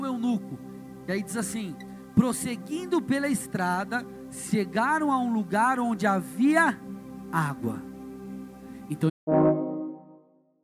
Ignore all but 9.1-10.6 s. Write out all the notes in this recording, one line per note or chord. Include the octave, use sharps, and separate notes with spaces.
D#3 F#3 C4 D#4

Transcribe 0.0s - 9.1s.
o eunuco, e aí diz assim: prosseguindo pela estrada, chegaram a um lugar onde havia água. Então